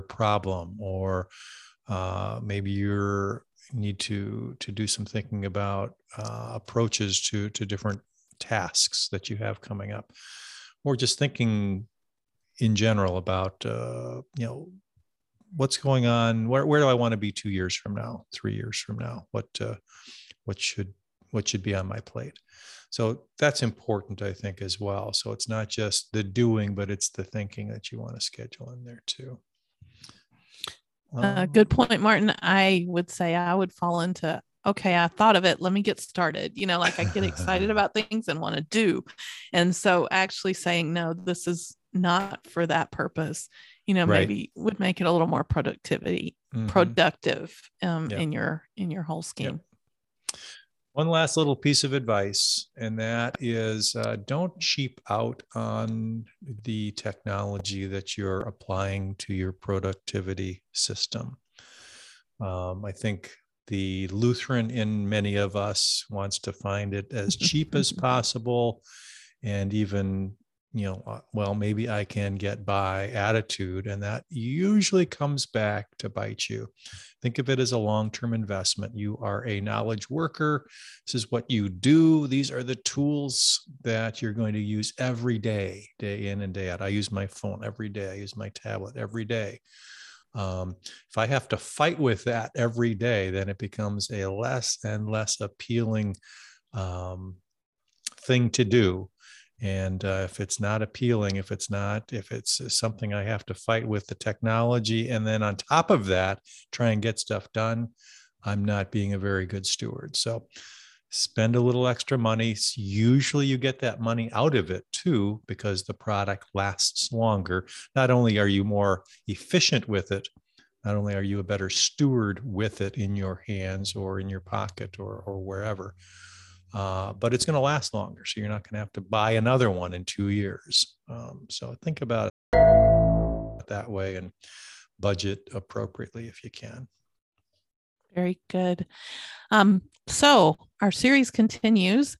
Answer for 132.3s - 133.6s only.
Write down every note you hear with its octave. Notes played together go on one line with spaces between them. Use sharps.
A1 B4 E5 F5